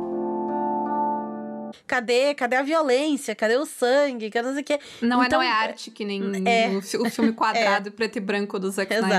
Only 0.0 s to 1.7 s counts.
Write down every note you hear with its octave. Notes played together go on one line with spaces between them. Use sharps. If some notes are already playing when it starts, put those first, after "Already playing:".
Already playing: A2 F3 C4
D3
D3
D4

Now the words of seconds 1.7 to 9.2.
Cadê, cadê a violência? Cadê o sangue? Cadê não sei o quê? Não, Então, é, não é arte que nem é. o, fi- o filme quadrado preto e branco do Zack Snyder.